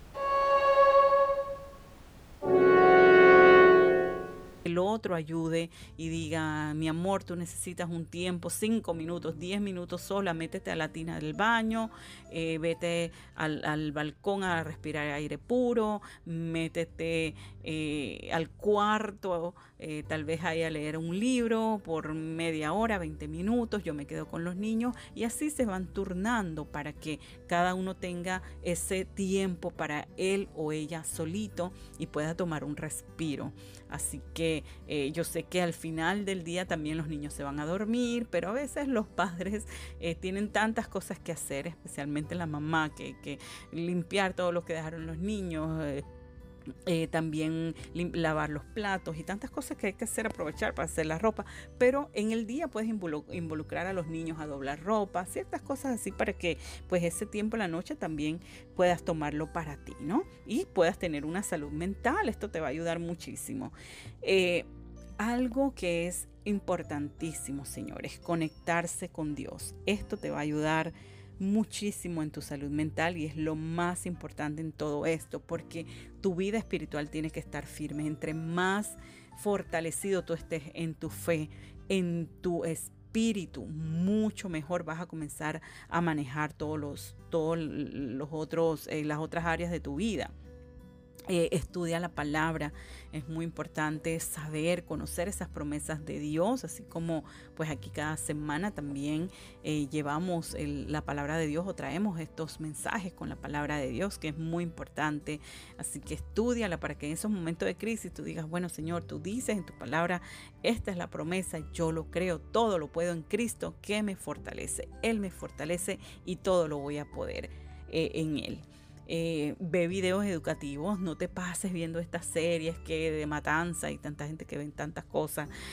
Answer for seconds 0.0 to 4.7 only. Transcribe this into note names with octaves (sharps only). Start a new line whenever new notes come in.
C#5
C2 F2 C#4 F#4